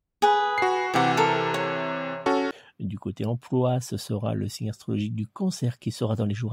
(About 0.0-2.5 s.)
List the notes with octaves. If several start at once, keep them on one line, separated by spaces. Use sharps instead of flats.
G#4 B4
F#4 C7
C3 E3 G4 F#5
A4 A#4
C#5
C#4 F#4 A4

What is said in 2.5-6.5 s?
Du côté emploi, ce sera le signe astrologique du Cancer qui sera dans les jours